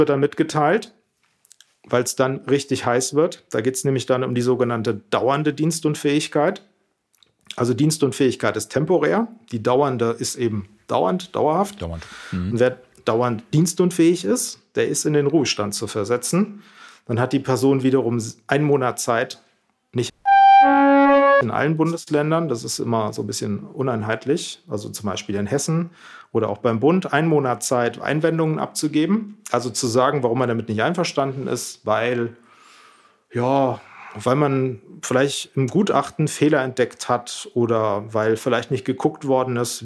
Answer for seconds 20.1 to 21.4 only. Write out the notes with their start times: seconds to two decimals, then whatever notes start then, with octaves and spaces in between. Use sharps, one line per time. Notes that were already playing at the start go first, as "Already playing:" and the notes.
20.26 G5
20.63 C#4
21.08 C#5